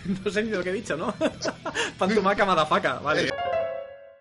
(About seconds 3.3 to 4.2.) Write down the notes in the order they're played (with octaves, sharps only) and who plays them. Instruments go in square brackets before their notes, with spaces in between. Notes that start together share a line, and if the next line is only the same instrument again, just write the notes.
[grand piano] C#5
F5
C5
E5
C#5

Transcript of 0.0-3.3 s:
No sé ni lo que he dicho, ¿no? Pantumaca madafaca, vale, Eso.